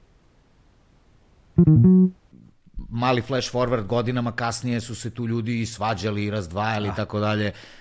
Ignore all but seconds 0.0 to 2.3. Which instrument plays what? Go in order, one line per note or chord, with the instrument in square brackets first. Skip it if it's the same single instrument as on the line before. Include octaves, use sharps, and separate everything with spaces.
[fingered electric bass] F3
D#3
A#2
F#3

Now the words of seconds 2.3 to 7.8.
mali flash forward godinama kasnije su se tu ljudi i svađali i razdvajali i da. tako dalje.